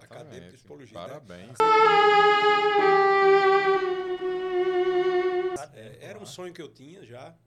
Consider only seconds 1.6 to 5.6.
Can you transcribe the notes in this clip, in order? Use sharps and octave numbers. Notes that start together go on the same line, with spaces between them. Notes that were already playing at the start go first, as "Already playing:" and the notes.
Already playing: A4
G#4
G4
F#4
F#4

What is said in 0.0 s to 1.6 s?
Acadêmico de psicologia, né? Parabéns.